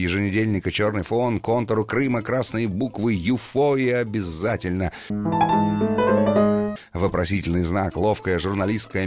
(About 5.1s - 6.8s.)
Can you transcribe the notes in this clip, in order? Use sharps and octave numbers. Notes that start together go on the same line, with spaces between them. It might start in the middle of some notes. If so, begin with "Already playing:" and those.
Already playing: G#2
E3
A5
G#5
G#2 A5
A3
B4
G#2 C5
C#5
D5
G#3 D#5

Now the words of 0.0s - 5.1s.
еженедельника «Черный фон», контуру Крыма, красные буквы «ЮФО» и обязательно